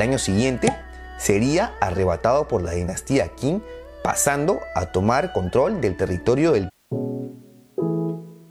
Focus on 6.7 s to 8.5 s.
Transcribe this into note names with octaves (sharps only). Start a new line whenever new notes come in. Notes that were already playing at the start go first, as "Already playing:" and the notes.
B2 G#3 C#4
E3 A3 E4 G#4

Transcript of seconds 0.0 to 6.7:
año siguiente, sería arrebatado por la dinastía Qing pasando a tomar control del territorio del